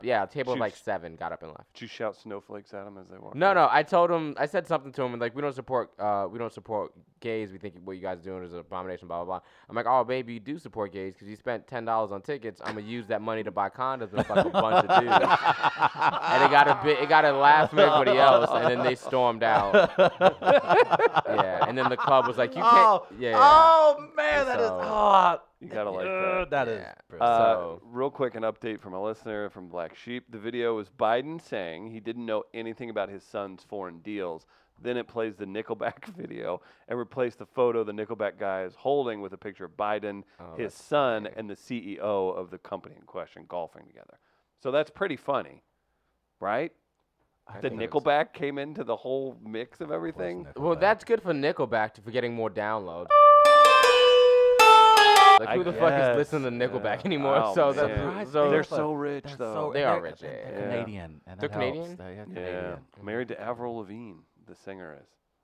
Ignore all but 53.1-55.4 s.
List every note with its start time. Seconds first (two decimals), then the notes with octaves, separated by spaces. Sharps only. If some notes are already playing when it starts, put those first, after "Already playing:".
Already playing: D5
53.45 D5
53.65 C5
53.83 B4
54.59 A4
54.97 G#4
55.16 G4